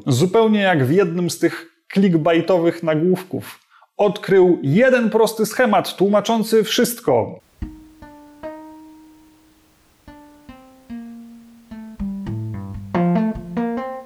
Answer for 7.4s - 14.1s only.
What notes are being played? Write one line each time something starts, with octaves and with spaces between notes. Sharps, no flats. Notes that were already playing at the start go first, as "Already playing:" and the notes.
D#4
D4
D#4
D4
C4
A#3
A3
G3
A2
G2
G2
F3
A3
F3
A#3
C4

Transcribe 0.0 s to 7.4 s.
Zupełnie jak w jednym z tych clickbaitowych nagłówków. Odkrył jeden prosty schemat tłumaczący wszystko.